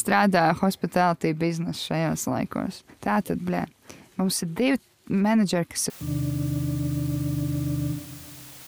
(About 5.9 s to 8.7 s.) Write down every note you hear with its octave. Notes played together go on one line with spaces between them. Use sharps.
E2 C3 D#3 D4